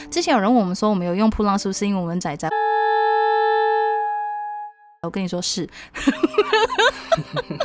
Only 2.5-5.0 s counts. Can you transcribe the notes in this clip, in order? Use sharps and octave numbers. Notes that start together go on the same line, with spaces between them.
A4 G#5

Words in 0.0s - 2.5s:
之前有人问我们说，我们有用扑浪是不是因为我们仔仔？